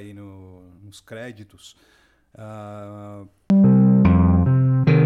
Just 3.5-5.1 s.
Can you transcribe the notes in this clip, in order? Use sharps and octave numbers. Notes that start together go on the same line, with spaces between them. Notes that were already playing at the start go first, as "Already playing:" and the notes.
Already playing: G3
C3
F2
C3
C3 D#3